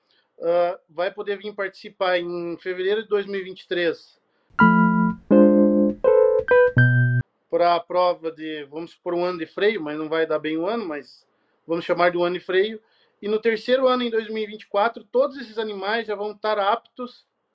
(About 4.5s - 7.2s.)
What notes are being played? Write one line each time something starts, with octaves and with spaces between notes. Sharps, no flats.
F3 A3 B5 F6
G#3 D4 F4 C5
A4 B4 C5
B4 G6
B2 G6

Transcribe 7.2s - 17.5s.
para a prova de, vamos por um ano de freio, mas não vai dar bem um ano, mas vamos chamar de um ano de freio. E no terceiro ano, em 2024, todos esses animais já vão estar aptos